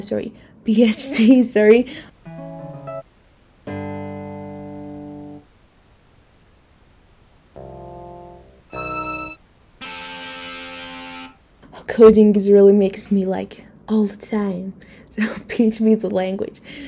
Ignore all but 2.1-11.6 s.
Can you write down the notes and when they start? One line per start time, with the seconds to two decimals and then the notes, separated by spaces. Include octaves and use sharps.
2.25 E3
2.38 C#4
2.59 D3
2.73 C#3
2.87 E5
3.67 G2 D3
7.56 C2 F3
8.73 B1 D#3 D#4 E6
9.82 C4 A4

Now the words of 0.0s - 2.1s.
sorry PhD, sorry.